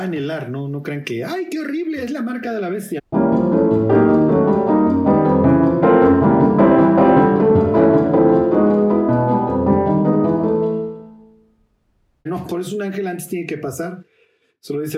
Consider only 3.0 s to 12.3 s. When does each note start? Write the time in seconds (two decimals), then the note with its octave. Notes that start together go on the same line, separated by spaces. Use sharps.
3.12 E3 G3 A#3 C#4
3.32 F3
3.52 A3 C#4 E4
3.70 A2
3.89 F#3 A#3 D#4 G4
4.09 D#3
4.28 F#3 A3 C#4 F#4
4.47 G3
4.66 A#3 D#4
4.86 F#2
5.05 D#3 G3 B3
5.24 F2
5.43 C#3 E3
5.63 F3
5.82 A3 C4 F4 A#4
6.01 F#2
6.21 C#3 E3 G3 A#3
6.40 D3
6.58 G3 C4 E4
6.78 E3
6.97 G3 C4 F4
7.16 D3
7.35 F#3 A3
7.55 G2
7.74 E3 A3 C#4 E4
7.94 D3
8.13 F3 A3 C4 E4
8.32 F3
8.51 G#3 B3 D#4 F#4
8.70 G#3
8.90 B3 E4
9.08 B2
9.27 G3 B3
9.47 F2
9.66 D3 G3
9.85 D#3
10.05 G#3 B3 D#4
10.24 E3
10.43 A3